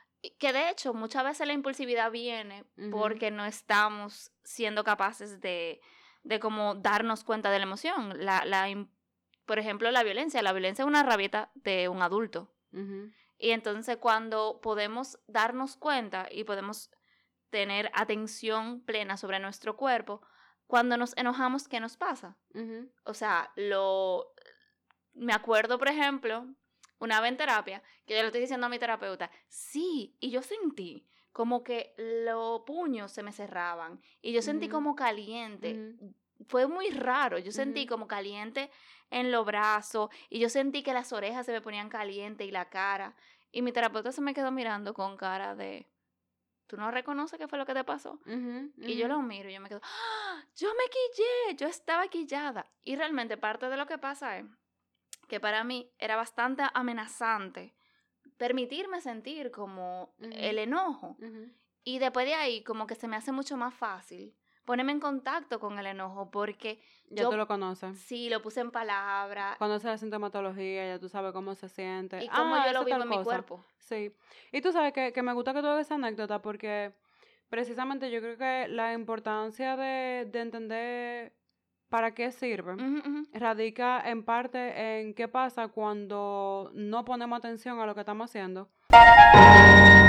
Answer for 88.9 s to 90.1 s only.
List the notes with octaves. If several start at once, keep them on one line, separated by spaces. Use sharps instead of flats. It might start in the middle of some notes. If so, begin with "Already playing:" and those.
F5 A#5
G#5
F#1 G3 A#5 A#6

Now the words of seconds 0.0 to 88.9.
que de hecho muchas veces la impulsividad viene porque no estamos siendo capaces de, de como darnos cuenta de la emoción. La, la, por ejemplo, la violencia. La violencia es una rabieta de un adulto. Y entonces cuando podemos darnos cuenta y podemos tener atención plena sobre nuestro cuerpo, cuando nos enojamos, ¿qué nos pasa? O sea, lo... Me acuerdo, por ejemplo, una vez en terapia, que yo le estoy diciendo a mi terapeuta, sí, y yo sentí como que los puños se me cerraban y yo sentí como caliente. Fue muy raro, yo sentí como caliente en los brazos y yo sentí que las orejas se me ponían caliente y la cara. Y mi terapeuta se me quedó mirando con cara de, ¿tú no reconoces qué fue lo que te pasó? Y yo lo miro y yo me quedo, ¡Ah! yo me quillé, yo estaba quillada. Y realmente parte de lo que pasa es que para mí era bastante amenazante permitirme sentir como el enojo. Y después de ahí como que se me hace mucho más fácil ponerme en contacto con el enojo porque Ya yo tú lo conoces. sí lo puse en palabras Conoces la sintomatología, ya tú sabes cómo se siente. y cómo Ah, yo lo vivo en mi cuerpo. Sí. Y tú sabes que, que me gusta que tú hagas esa anécdota porque precisamente yo creo que la importancia de, de entender para qué sirve radica en parte en qué pasa cuando no ponemos atención a lo que estamos haciendo